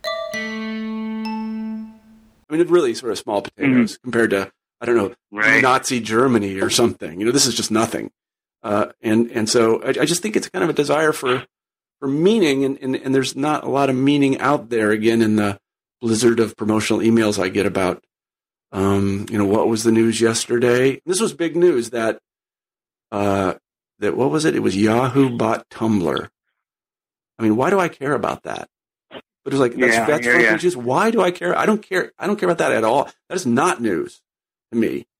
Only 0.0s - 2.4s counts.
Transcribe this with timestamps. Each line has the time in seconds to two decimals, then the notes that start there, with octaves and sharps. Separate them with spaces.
0.04 D#5 E5 D6
0.34 A3 B6
1.25 A5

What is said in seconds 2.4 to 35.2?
I mean, it's really sort of small potatoes compared to I don't know Right. Nazi Germany or something. You know, this is just nothing. Uh, and and so I, I just think it's kind of a desire for for meaning, and, and and there's not a lot of meaning out there. Again, in the blizzard of promotional emails I get about, um, you know, what was the news yesterday? This was big news that uh, that what was it? It was Yahoo bought Tumblr. I mean, why do I care about that? But it's like that's, Yeah, that's yeah, yeah. just why do I care? I don't care. I don't care about that at all. That is not news to me.